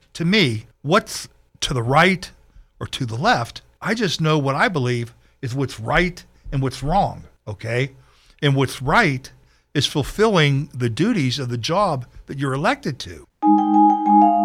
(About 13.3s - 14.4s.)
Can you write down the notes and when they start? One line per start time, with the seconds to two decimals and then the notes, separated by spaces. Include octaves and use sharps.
13.42 G#3 D#4 G#5
13.58 G5
13.74 G#5
13.90 G5
14.06 G#3 D#4 G#5
14.22 F5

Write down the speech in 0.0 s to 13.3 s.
To me, what's to the right or to the left? I just know what I believe is what's right and what's wrong. Okay, and what's right is fulfilling the duties of the job that you're elected to.